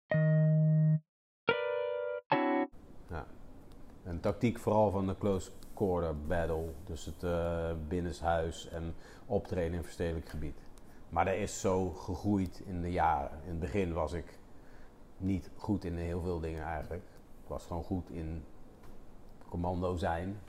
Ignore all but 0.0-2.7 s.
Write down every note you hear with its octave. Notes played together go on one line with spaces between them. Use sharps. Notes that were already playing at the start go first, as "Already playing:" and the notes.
D#3 D#5
A#4 B4 D5
C4 D4 E4 F#4 C#5 A5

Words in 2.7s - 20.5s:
Ja. En tactiek vooral van de close quarter battle. Dus het eh binnenshuis en optreden in verstedelijk gebied. Maar dat is zo gegroeid in de jaren. In het begin was ik niet goed in heel veel dingen eigenlijk. Ik was gewoon goed in commando zijn.